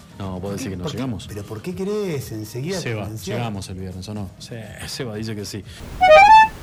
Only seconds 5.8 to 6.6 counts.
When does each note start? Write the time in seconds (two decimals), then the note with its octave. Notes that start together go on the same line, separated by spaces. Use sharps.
6.03 F#5
6.09 D#5
6.16 G5
6.22 G#5
6.29 A5